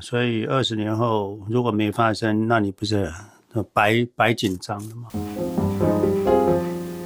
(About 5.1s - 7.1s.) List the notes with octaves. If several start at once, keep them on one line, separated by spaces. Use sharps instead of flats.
G#2
F3 C4
G2
F3 G#3 D#4
G3
C4 F4 G#4
F3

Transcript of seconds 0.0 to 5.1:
所以二十年后如果没发生，那你不是白白紧张了嘛？